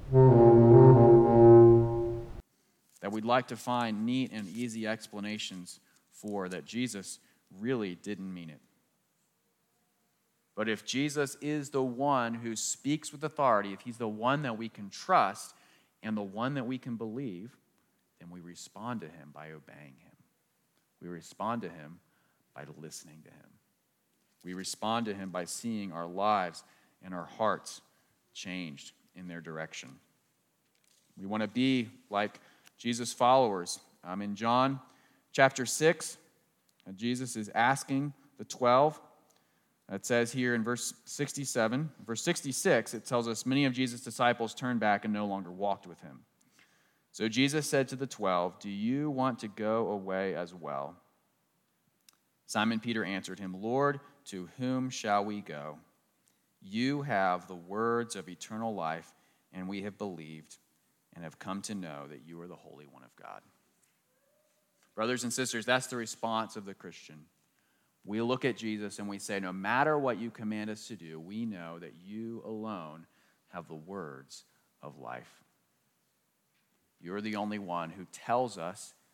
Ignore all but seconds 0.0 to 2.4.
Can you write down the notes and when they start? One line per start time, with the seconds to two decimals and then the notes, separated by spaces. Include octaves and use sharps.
0.10 C3
0.31 A#2
0.51 A#2
0.72 C3
0.93 A#2
1.16 A#2